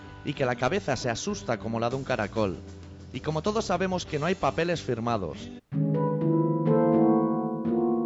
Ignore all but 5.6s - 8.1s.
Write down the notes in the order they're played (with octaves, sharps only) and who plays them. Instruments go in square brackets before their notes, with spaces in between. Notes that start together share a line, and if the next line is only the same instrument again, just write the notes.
[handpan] D3 D#3 G#3 C#4
B4
D#3 F3 A#3 E4
E3 A#3 A4 C5
A3 E4 F#4
A#3 B3 F4 F#4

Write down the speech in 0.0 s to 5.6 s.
y que la cabeza se asusta como la de un caracol, y como todos sabemos que no hay papeles firmados,